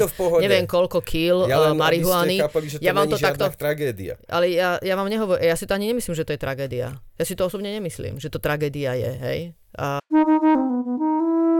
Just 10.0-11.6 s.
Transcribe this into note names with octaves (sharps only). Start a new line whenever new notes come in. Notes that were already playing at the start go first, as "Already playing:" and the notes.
D#4
D#4
D#4
C4
B3
B3
D#4
E4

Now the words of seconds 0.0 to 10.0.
v pohode. neviem koľko kýl Ja len, aby marihuany. chápali, že to ja vám to takto, tragédia. ale ja, ja vám nehovorím, ja si to ani nemyslím, že to je tragédia. Ja si to osobne nemyslím, že to tragédia je, hej.